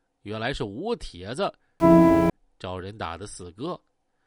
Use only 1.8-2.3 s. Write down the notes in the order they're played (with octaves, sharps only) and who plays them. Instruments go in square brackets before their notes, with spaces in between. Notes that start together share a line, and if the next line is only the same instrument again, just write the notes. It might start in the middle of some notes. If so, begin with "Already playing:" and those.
Already playing: [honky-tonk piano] F2 C#3 [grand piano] E4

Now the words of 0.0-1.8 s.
原来是吴铁子